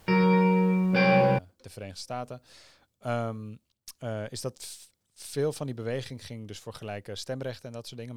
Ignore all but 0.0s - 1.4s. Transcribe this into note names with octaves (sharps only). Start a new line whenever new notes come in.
F#3 A#4
C2 B4 C#5 G5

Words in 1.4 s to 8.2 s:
de Verenigde Staten. Um, is dat veel van die beweging ging dus voor gelijke stemrechten en dat soort dingen,